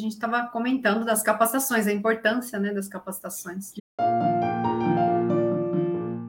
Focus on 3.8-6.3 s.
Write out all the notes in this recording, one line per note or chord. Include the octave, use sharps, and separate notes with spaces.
A#2 F5
F3 F5
A#2 G5
A#2 A#5
G5
F3
F5
A#2
F3 D5
F3
F3
A#2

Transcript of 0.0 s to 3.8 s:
a gente estava comentando das capacitações, a importância né, das capacitações.